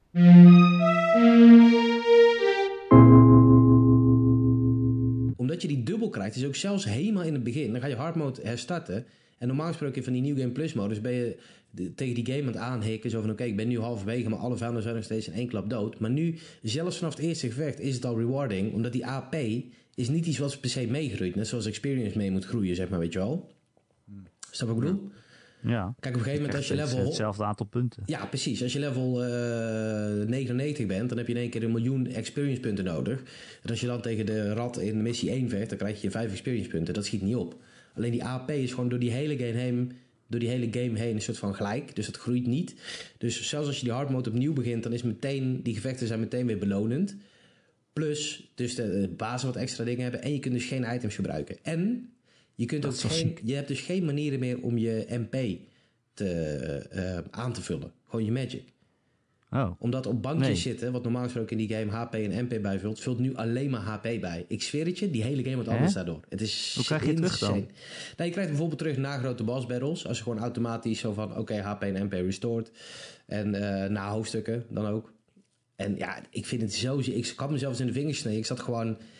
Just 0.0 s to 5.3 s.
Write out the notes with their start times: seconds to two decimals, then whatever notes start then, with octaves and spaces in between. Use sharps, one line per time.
0.14 F3
0.43 D#6
0.77 E5
1.13 A#3
1.56 A#4
2.00 A#4
2.36 G4
2.91 C#2 A#2 C4 E4 G#4 C6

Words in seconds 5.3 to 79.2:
omdat je die dubbel krijgt, is ook zelfs helemaal in het begin. Dan ga je hard mode herstarten. En normaal gesproken van die New Game Plus modus ben je de- tegen die game aan het aanhikken. Zo van oké, ik ben nu halverwege, maar alle vijanden zijn nog steeds in één klap dood. Maar nu, zelfs vanaf het eerste gevecht, is het al rewarding. Omdat die AP is niet iets wat per se meegroeit. Net zoals experience mee moet groeien, zeg maar, weet je wel. Snap wat ik bedoel? Ja. Kijk, op een gegeven moment als je level... Hetzelfde aantal punten. Ja, precies. Als je level eh 99 bent, dan heb je in één keer een miljoen experience punten nodig. En als je dan tegen de rat in missie 1 vecht, dan krijg je 5 experience punten. Dat schiet niet op. Alleen die AP is gewoon door die hele game heen, door die hele game heen een soort van gelijk. Dus dat groeit niet. Dus zelfs als je die hard mode opnieuw begint, dan is meteen, die gevechten zijn meteen weer belonend. Plus, dus de, de bazen wat extra dingen hebben. En je kunt dus geen items gebruiken. En je, kunt Dat ook geen, ziek. je hebt dus geen manieren meer om je MP te, eh, aan te vullen. Gewoon je magic. Oh. Omdat op bankjes Nee. zitten, wat normaal gesproken in die game HP en MP bijvult, vult nu alleen maar HP bij. Ik zweer het je, die hele game wordt anders daardoor. Het is Hoe krijg je het terug dan? insane. Nou, je krijgt bijvoorbeeld terug na grote boss battles. Als je gewoon automatisch zo van, oké, HP en MP restored. En eh, na hoofdstukken dan ook. En ja, ik vind het zo... Ik kan mezelf in de vingers snijden. Ik zat gewoon